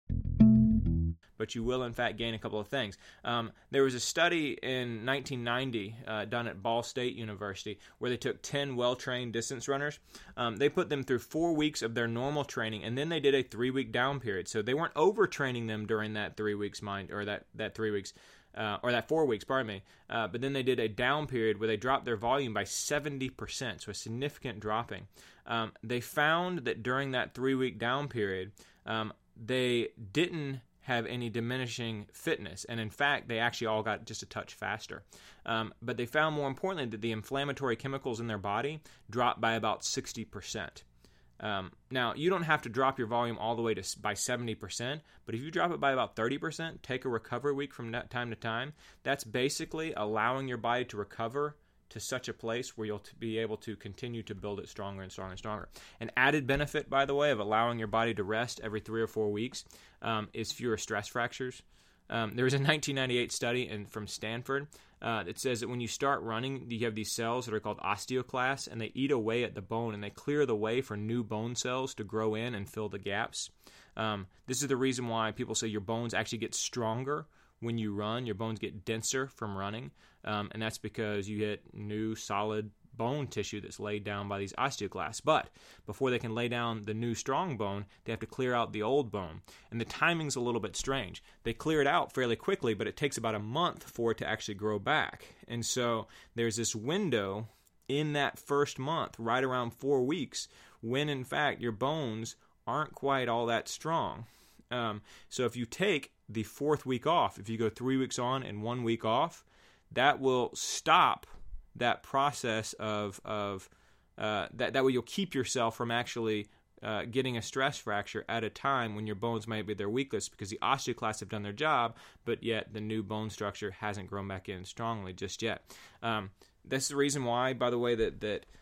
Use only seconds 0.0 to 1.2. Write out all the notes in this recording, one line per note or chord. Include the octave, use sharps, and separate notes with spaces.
E1
E1
B2 A3
E1
E1
E2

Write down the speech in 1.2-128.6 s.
but you will in fact gain a couple of things. Um, there was a study in 1990 uh, done at Ball State University where they took 10 well-trained distance runners. Um, they put them through four weeks of their normal training, and then they did a three-week down period. So they weren't overtraining them during that three weeks mind or that that three weeks uh, or that four weeks, pardon me. Uh, but then they did a down period where they dropped their volume by 70%, so a significant dropping. Um, they found that during that three week down period, um, they didn't have any diminishing fitness, and in fact, they actually all got just a touch faster. Um, but they found more importantly that the inflammatory chemicals in their body dropped by about 60%. Um, now, you don't have to drop your volume all the way to by 70%, but if you drop it by about 30%, take a recovery week from time to time, that's basically allowing your body to recover to such a place where you'll be able to continue to build it stronger and stronger and stronger. An added benefit, by the way, of allowing your body to rest every three or four weeks um, is fewer stress fractures. Um, there was a 1998 study in, from Stanford uh, that says that when you start running, you have these cells that are called osteoclasts, and they eat away at the bone and they clear the way for new bone cells to grow in and fill the gaps. Um, this is the reason why people say your bones actually get stronger when you run. Your bones get denser from running, um, and that's because you get new solid bone tissue that's laid down by these osteoclasts. But before they can lay down the new strong bone, they have to clear out the old bone. And the timing's a little bit strange. They clear it out fairly quickly, but it takes about a month for it to actually grow back. And so there's this window in that first month, right around four weeks, when in fact your bones aren't quite all that strong. Um, so if you take the fourth week off, if you go three weeks on and one week off, that will stop that process of of uh, that that way you'll keep yourself from actually uh, getting a stress fracture at a time when your bones might be their weakest because the osteoclasts have done their job, but yet the new bone structure hasn't grown back in strongly just yet. Um, that's the reason why, by the way, that that